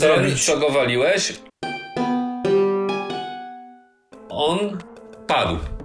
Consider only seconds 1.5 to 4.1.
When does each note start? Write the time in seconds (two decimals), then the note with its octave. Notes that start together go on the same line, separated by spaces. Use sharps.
1.63 G5
1.97 B3
2.45 G3
2.89 G#5
3.10 F#5